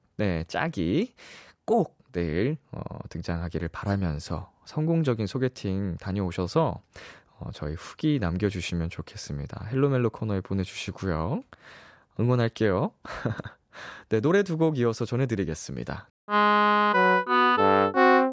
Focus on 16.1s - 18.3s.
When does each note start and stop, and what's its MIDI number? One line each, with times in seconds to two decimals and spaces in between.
16.31 16.91 56
16.94 17.17 54
16.94 17.19 71
17.28 17.56 59
17.28 17.49 66
17.58 17.87 43
17.58 17.87 69
17.95 18.29 60
17.95 18.19 66